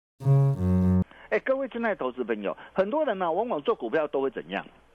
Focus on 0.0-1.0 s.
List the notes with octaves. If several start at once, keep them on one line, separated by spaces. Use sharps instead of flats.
C#3
F#2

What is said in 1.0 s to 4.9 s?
哎，各位亲爱的投资朋友，很多人呢、往往做股票都会怎样？